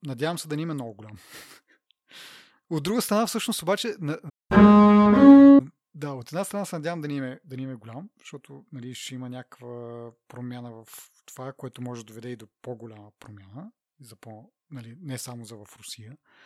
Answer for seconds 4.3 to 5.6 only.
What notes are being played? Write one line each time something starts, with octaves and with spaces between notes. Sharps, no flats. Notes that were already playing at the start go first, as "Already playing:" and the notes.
G#3
C#4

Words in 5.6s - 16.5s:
да, от една страна се надявам да ни има, да ни има голям, защото нали, ще има някаква промяна в това, което може да доведе и до по-голяма промяна, за по, нали, не само за в Русия.